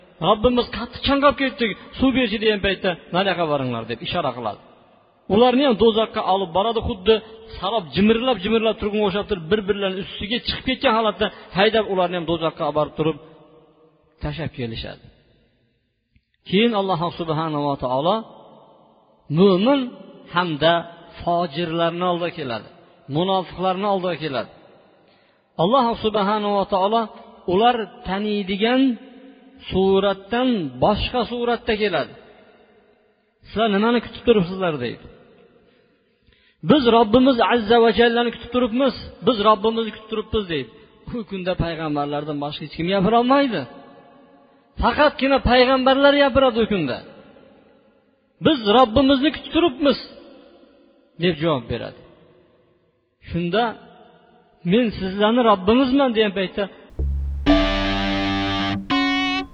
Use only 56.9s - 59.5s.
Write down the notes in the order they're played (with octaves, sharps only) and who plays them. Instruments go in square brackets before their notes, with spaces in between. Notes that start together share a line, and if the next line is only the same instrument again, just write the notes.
[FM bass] C#2
[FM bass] D#1 [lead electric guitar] G2 D5 [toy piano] D4 E5
[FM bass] C#4 [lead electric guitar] F#4 [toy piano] C6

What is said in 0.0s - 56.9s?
robbimiz qattiq chanqab ketdik suv berchi degan paytda nariyoqqa boringlar deb ishora qiladi. Ularni ham do'zaxga olib boradi xuddi sarob jimirlab jimirlab turganga o'xshab turib bir birlarini ustiga chiqib ketgan holatda haydab ularni ham do'zaxga olib borib turib tashlab kelishadi. Keyin alloh subhanava taolo mo'min hamda fojirlarni oldiga keladi munofiqlarni oldiga keladi. Alloh subhanava taolo ular taniydigan suratdan boshqa suratda keladi. Sizlar nimani kutib turibsizlar deydi. Biz robbimiz azza va jallani kutib turibmiz biz robbimizni kutib turibmiz deydi. U kunda payg'ambarlardan boshqa hech kim gapirolmaydi faqatgina payg'ambarlar gapiradi u kunda. Biz robbimizni kutib turibmiz deb javob beradi. Shunda men sizlarni robbingizman degan paytda